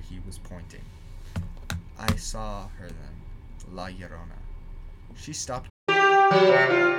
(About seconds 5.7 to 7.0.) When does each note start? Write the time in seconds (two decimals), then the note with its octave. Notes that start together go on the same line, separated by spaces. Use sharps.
5.88 G4
6.31 F#3
6.49 C3
6.70 F4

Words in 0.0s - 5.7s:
he was pointing. I saw her then, La Llorona. She stopped